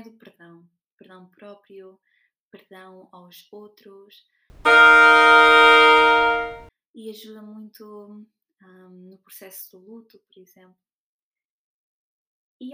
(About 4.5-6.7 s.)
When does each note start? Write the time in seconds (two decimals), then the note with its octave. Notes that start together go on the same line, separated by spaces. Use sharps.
4.66 D#4 A#4 F5